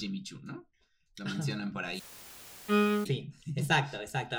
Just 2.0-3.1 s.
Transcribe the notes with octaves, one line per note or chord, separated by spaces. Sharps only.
G#3